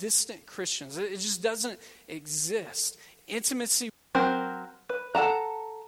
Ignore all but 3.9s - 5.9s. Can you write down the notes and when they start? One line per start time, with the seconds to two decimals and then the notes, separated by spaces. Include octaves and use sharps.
4.15 F#3 C4 A#4 C5
4.89 B4
5.15 A4 F#5 A5 A#5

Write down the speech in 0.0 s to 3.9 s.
distant Christians. It just doesn't exist. Intimacy